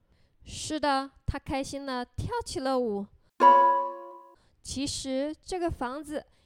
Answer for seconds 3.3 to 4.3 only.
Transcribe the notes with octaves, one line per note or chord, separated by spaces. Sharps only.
F4 C#5 B5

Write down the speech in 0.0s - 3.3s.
是的，她开心的跳起了舞。